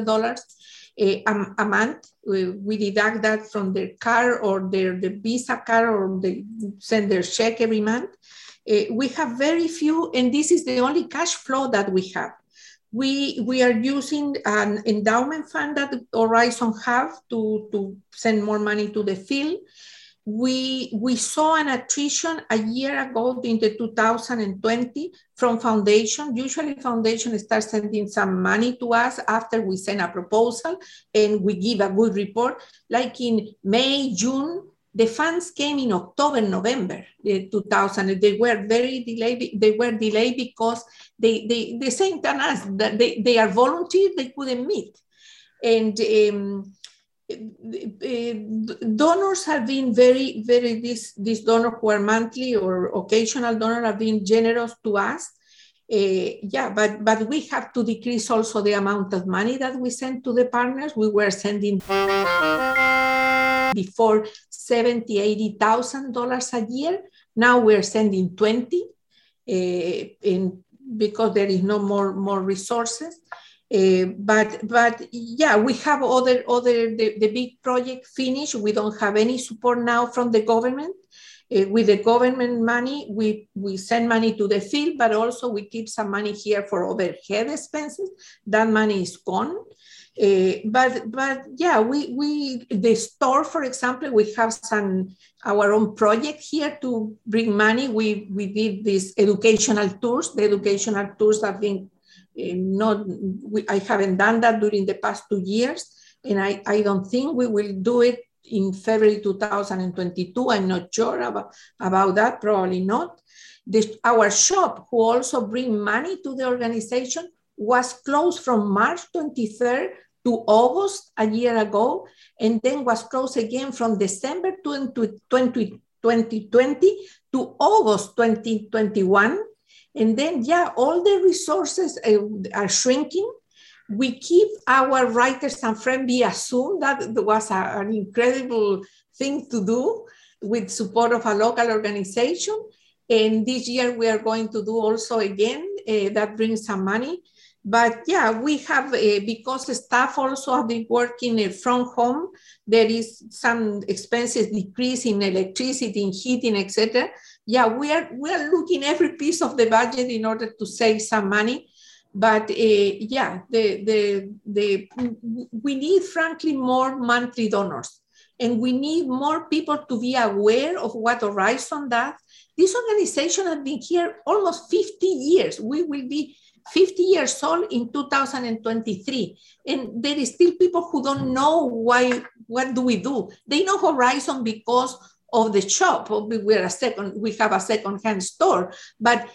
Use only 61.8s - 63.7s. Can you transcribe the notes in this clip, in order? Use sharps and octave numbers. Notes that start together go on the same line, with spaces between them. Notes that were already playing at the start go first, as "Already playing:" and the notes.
G3 G4
G3 G4 A#6
F3 F4
F6
D#3 D#4
C4
C4 C7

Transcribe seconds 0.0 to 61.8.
dollars eh, a, a, month. We, we, deduct that from their car or their the Visa card, or they send their check every month. Uh, we have very few, and this is the only cash flow that we have. We, we are using an endowment fund that Horizon have to, to send more money to the field. We, we saw an attrition a year ago in the 2020 from foundation. Usually foundation starts sending some money to us after we send a proposal and we give a good report. Like in May, June, the funds came in October, November 2000. They were very delayed. They were delayed because they, they, they sent us that they, they are volunteers, they couldn't meet. And um, donors have been very, very, this, this donor who are monthly or occasional donor have been generous to us. Uh, yeah, but, but we have to decrease also the amount of money that we send to the partners. We were sending